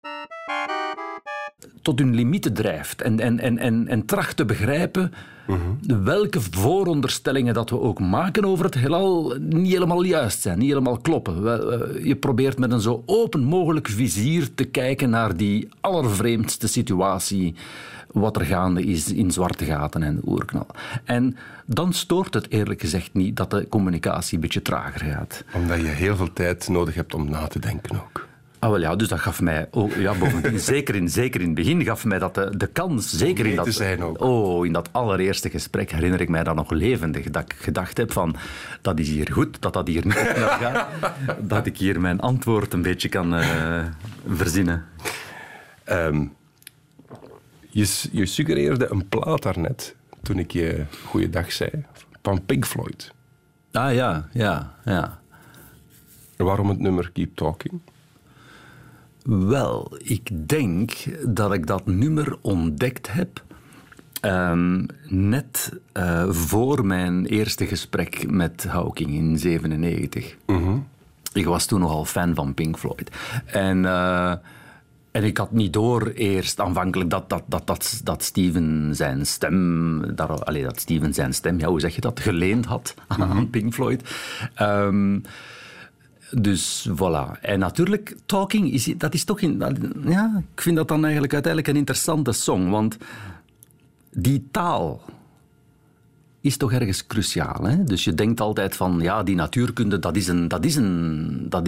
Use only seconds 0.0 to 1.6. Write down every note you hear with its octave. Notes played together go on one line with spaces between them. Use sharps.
D4 A#5 E6
E5
D4 F5 G5 G#5 C6 C#6
D#4 F#4 G4 G5 F#6
E4 G4 G#4
D5 G#5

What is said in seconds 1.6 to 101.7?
tot hun limieten drijft en, en, en, en, en tracht te begrijpen welke vooronderstellingen dat we ook maken over het heelal niet helemaal juist zijn, niet helemaal kloppen. We- Je probeert met een zo open mogelijk vizier te kijken naar die allervreemdste situatie wat er gaande is in zwarte gaten en de oerknal. En dan stoort het eerlijk gezegd niet dat de communicatie een beetje trager gaat. Omdat je heel veel tijd nodig hebt om na te denken ook. Ah, wel ja, dus dat gaf mij, oh, ja, bovendien, zeker in, zeker in het begin, gaf mij dat de, de kans, zeker in dat, ook. Oh, in dat allereerste gesprek herinner ik mij dat nog levendig, dat ik gedacht heb van, dat is hier goed, dat dat hier niet gaat dat ik hier mijn antwoord een beetje kan eh, verzinnen. Ehm, je, je suggereerde een plaat daarnet, toen ik je goeiedag zei, van Pink Floyd. Ah ja, ja, ja. Waarom het nummer Keep Talking? Wel, ik denk dat ik dat nummer ontdekt heb ehm, net eh, voor mijn eerste gesprek met Hawking in 97. Ik was toen nogal fan van Pink Floyd. En, eh, en ik had niet door eerst aanvankelijk dat, dat, dat, dat, dat Steven zijn stem, dat, allee, dat Steven zijn stem, ja, hoe zeg je dat, geleend had aan Pink Floyd. Ehm, dus voilà. En natuurlijk, Talking, is, dat is toch... In, dat- ja, ik vind dat dan eigenlijk uiteindelijk een interessante song, want die taal is toch ergens cruciaal. Hè? Dus je denkt altijd van, ja, die natuurkunde, dat, is een, dat, is een, dat,